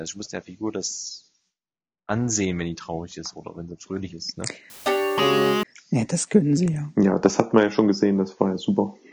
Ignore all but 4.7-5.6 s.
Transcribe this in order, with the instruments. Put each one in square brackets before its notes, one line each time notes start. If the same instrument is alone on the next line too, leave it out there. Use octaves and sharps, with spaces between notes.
[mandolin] D4 G4 C#5
[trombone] C#3 [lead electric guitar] G#3 [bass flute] F#4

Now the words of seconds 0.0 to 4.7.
Also ich muss der Figur das ansehen, wenn die traurig ist oder wenn sie fröhlich ist, ne?